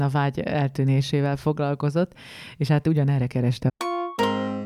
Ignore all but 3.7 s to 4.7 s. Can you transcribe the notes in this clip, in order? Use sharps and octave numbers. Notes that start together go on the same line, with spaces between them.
F4 C#6
G#2 C4 A#4 C6